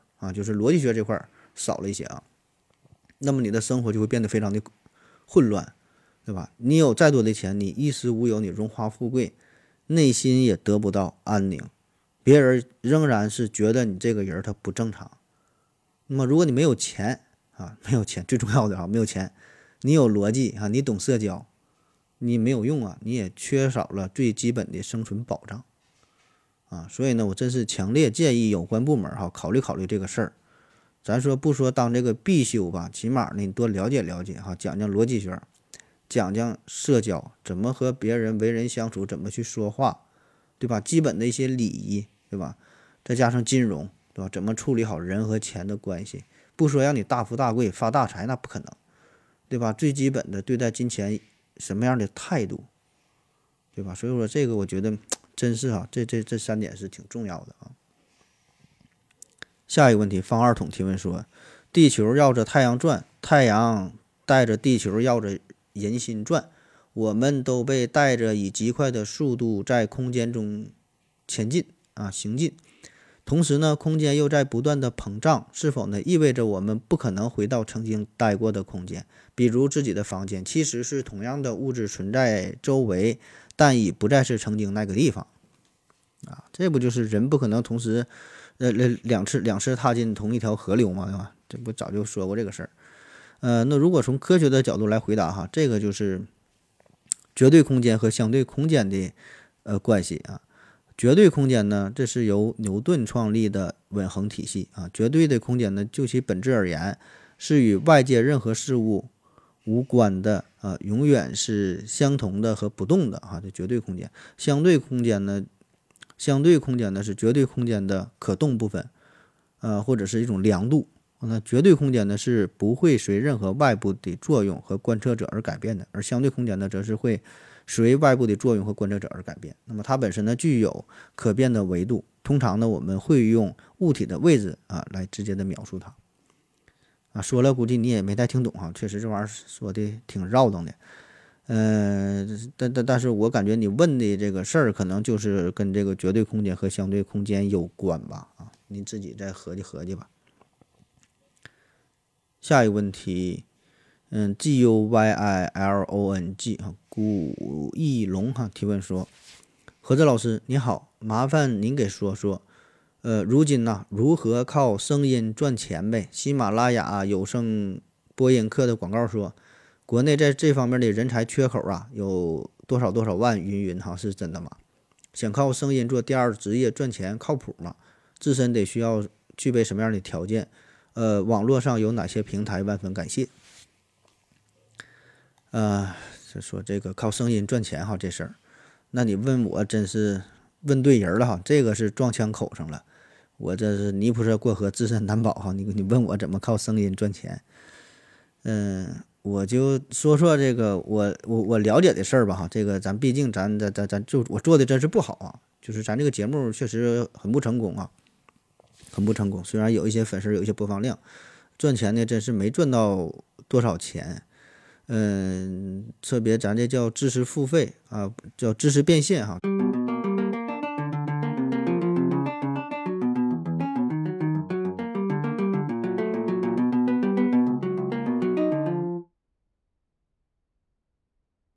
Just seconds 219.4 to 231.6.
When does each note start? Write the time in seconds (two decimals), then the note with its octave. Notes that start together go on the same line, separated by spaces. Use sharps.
219.44 G3
219.59 B2
219.73 B2
219.88 A#3
220.04 G3
220.18 A#3
220.33 A#3
220.48 D4
220.63 D4
220.78 D3
220.93 D3
221.08 D3
221.23 A#3
221.37 C3
221.52 A#3
221.67 F3
221.82 F3
221.96 C3
222.11 C#3
222.26 D4
222.42 C#3
222.56 D4
222.71 D4
222.86 F#3
223.01 B2
223.16 B2
223.31 E2
223.46 E2
223.60 C#4
223.76 B2
223.90 D#3
224.06 F#3
224.20 D#3
224.35 F#2
224.50 F#3
224.65 F#2
224.79 A#3
224.95 G3
225.10 D3
225.24 A#3
225.38 G3
225.53 D3
225.69 A#2
225.84 F#3
225.98 A3
226.14 A#2
226.28 F#3
226.43 A#2
226.57 B2
226.72 B2
226.88 B3
227.03 G3
227.17 B3
227.33 B2
227.46 C#2
227.63 F#3
227.77 C#2
227.92 A#3
228.06 B2
228.22 F#3
228.37 D#4
228.52 D3
228.66 F3